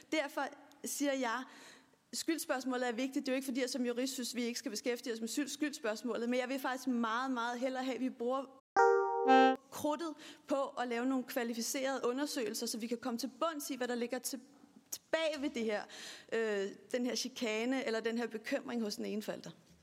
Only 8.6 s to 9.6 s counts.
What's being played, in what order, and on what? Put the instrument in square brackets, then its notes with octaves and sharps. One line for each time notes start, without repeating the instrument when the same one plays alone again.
[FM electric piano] G4 A#4
[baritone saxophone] C4